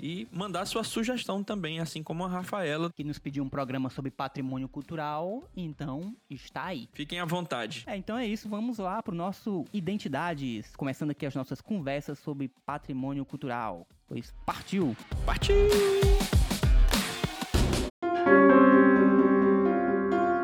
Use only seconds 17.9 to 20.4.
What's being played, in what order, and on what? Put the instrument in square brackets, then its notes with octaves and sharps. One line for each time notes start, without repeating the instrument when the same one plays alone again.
[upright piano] F4
[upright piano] G3 [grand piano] C#4
[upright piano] G3 [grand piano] C4
[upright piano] G3
G3
G3
G3
F4
G3
F4